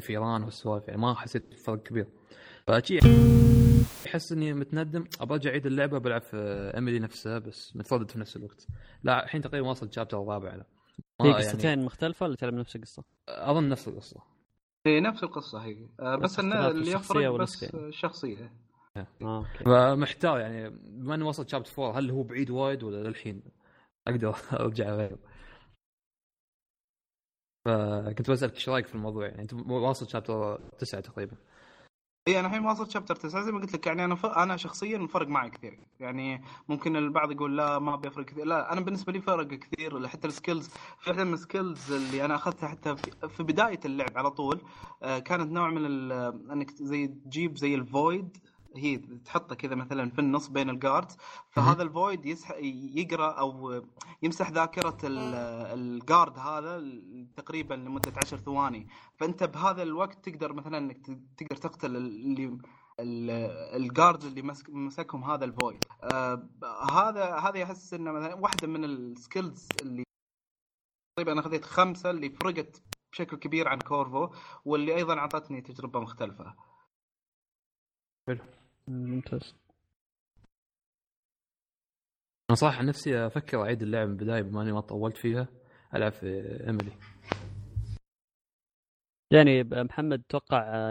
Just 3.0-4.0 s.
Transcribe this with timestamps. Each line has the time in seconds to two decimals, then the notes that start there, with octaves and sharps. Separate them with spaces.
3.02 D1 C3 A#3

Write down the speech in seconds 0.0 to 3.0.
فيران والسوالف يعني ما حسيت بفرق كبير. فشي